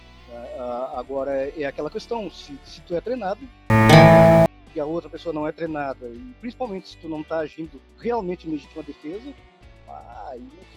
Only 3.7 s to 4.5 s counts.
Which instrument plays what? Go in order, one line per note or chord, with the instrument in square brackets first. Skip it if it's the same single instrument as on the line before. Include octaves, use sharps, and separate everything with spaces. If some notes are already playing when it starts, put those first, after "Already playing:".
Already playing: [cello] A2
[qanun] D#3 E3